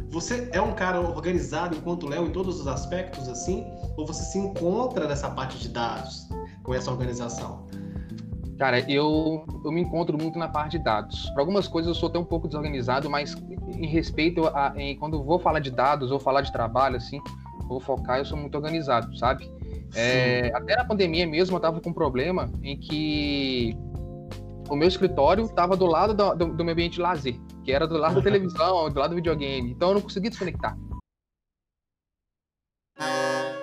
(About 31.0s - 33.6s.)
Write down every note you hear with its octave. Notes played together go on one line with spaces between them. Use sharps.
C3 D#3 C#5